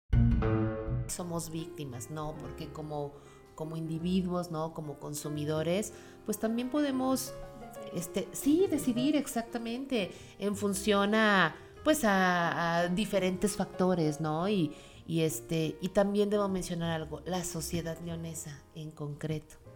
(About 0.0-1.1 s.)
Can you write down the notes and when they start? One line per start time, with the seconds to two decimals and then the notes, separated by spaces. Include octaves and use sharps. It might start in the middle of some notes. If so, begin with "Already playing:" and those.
0.13 A#2
0.31 G#2
0.42 A2
0.87 B2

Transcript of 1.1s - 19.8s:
somos víctimas, no, porque como, como individuos, ¿no? Como consumidores, pues también podemos, este, sí, decidir exactamente en función a, pues a, diferentes factores, ¿no? Y, y, este, y también debo mencionar algo, la sociedad leonesa en concreto.